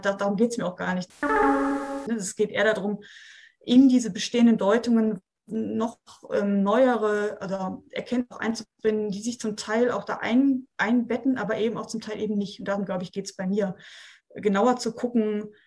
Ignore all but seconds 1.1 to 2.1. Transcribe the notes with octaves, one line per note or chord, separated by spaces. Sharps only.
D4
A4
G#4
C#4